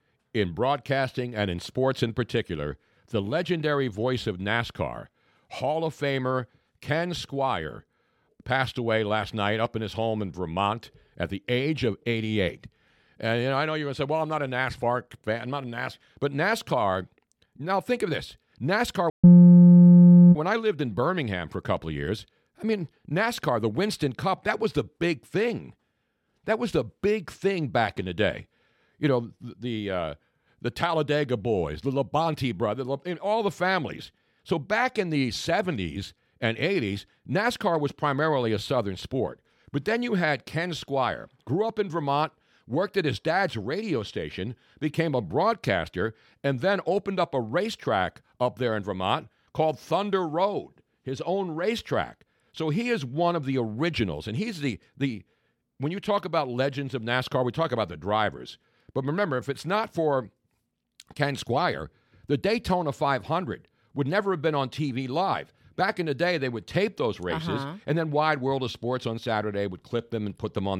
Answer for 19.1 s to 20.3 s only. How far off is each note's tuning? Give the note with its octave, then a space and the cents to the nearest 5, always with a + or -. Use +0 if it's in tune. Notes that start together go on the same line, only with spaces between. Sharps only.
F3 +10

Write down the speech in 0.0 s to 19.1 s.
in broadcasting and in sports in particular. The legendary voice of NASCAR, Hall of Famer Ken Squier, passed away last night up in his home in Vermont at the age of 88. And you know, I know you're going to say, "Well, I'm not a NASCAR fan. I'm not a NAS." But NASCAR. Now think of this: NASCAR.